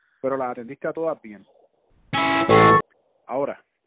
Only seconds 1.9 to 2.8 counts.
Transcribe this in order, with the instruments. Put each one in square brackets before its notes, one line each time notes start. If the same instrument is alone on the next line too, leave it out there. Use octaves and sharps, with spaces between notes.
[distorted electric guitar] C#4 E4 [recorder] E6
[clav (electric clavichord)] A1 [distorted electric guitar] E3 G#3 [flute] A4 [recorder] C#6